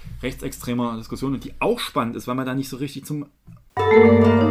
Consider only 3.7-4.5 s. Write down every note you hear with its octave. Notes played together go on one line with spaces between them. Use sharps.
G2 A4 F#5
A3 A#3 A#4
D5
E3 A#3
D#4 C#5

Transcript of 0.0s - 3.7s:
rechtsextremer Diskussion und die auch spannend ist, weil man da nicht so richtig zum,